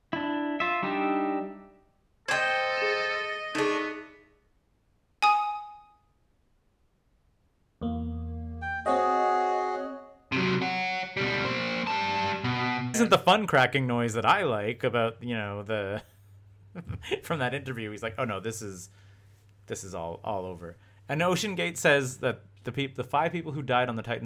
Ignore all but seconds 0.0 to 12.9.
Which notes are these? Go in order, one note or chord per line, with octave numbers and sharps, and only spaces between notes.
D4 E4
F4 E5
G3 D4 D#4 G4 E5
A4 C5 D#5 G5 G#6
G#4 E7
A3 B3 D4 D#4 G#4
G#5 D#6
E2 A#3
G5
C4 F#4 G#4 C#5 D#5
C3 F#3
C#5 F#5
B2 G3
A#3 C5
G3 A5
B2